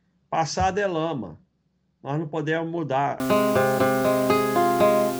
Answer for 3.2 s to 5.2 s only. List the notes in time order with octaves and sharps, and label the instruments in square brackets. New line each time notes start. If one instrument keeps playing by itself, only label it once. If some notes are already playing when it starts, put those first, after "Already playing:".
Already playing: [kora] C3 C4
G#3
C3
C3
G#3
G#4
F4
G#3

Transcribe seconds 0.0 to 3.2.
Passado é lama nós não podemos mudar.